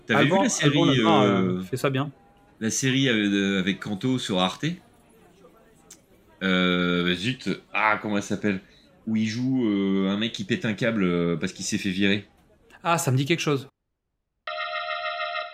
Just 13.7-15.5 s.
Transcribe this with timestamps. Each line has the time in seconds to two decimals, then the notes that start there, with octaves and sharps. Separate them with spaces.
14.47 D#5 F5 E6